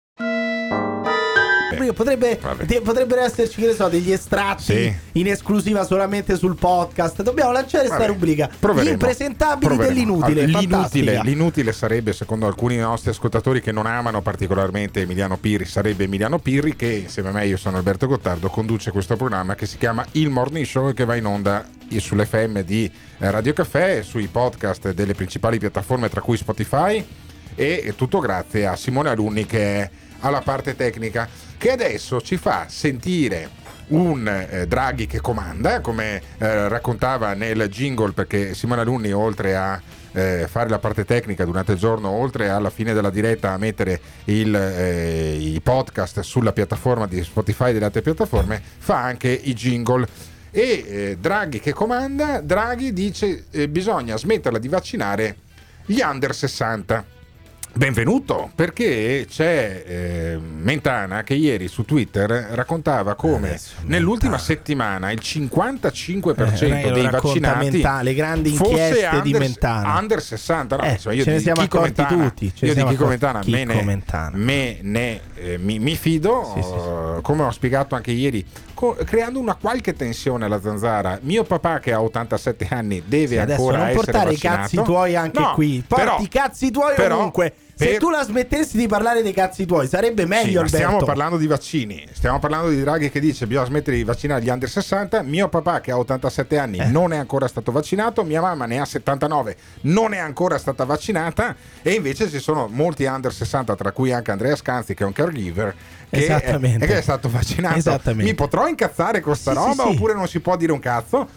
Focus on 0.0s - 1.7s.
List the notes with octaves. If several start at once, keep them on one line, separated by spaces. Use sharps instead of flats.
A#3 E5 F6
G#2 G3
A4 A#4 D#5 G5 B5 D#6 A6
F#4 G#5 G6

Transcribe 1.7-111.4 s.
rubrica, potrebbe, Vabbè. potrebbero esserci, che ne so, degli estratti Sì. in esclusiva solamente sul podcast. Dobbiamo lanciare questa rubrica. proveremo. Gli impresentabili Proveremo. dell'inutile. Ah, L'inutile, l'inutile sarebbe, secondo alcuni nostri ascoltatori che non amano particolarmente Emiliano Pirri, sarebbe Emiliano Pirri che insieme a me, io sono Alberto Gottardo, conduce questo programma che si chiama Il Morning Show che va in onda sull'FM di eh, Radio Caffè, sui podcast delle principali piattaforme tra cui Spotify. E tutto grazie a Simone Alunni che è alla parte tecnica che adesso ci fa sentire un eh, Draghi che comanda, come eh, raccontava nel jingle, perché Simone Alunni, oltre a eh, fare la parte tecnica durante il giorno, oltre alla fine della diretta a mettere il, eh, i podcast sulla piattaforma di Spotify e delle altre piattaforme, fa anche i jingle. E eh, Draghi che comanda, Draghi dice eh, bisogna smetterla di vaccinare gli under 60. Benvenuto, perché c'è eh, Mentana che ieri su Twitter raccontava come nell'ultima settimana il 55% Eh, dei vaccinati Mentana, le grandi fosse inchieste di under, Mentana. under 60. No, Eh, insomma, io ce ne di siamo accorti Mentana, tutti, ce io di Chico. Mentana, me ne, Mentana. me ne, eh, mi, mi fido, eh, come ho spiegato anche ieri, co- creando una qualche tensione alla zanzara. Mio papà che ha 87 anni deve Sì, adesso ancora non essere portare i vaccinato. cazzi tuoi anche No, qui. Porti però- i cazzi tuoi però ovunque. Se tu la smettessi di parlare dei cazzi tuoi, sarebbe Sì, meglio, Alberto. stiamo parlando di vaccini, stiamo parlando di Draghi che dice bisogna smettere di vaccinare gli under 60. Mio papà che ha 87 anni Eh. non è ancora stato vaccinato, mia mamma ne ha 79, non è ancora stata vaccinata e invece ci sono molti under 60, tra cui anche Andrea Scanzi che è un caregiver che, è, Esattamente. che è stato vaccinato. Mi potrò incazzare con sta Sì, roba sì, sì. oppure non si può dire un cazzo?